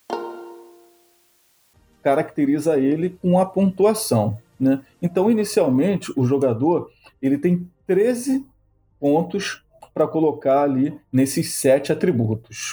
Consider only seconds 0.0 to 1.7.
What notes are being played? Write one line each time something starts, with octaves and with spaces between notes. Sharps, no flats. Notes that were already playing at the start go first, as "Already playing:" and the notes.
F4 A#4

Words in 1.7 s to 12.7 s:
caracteriza ele com a pontuação. Né? Então, inicialmente, o jogador ele tem 13 pontos para colocar ali nesses sete atributos.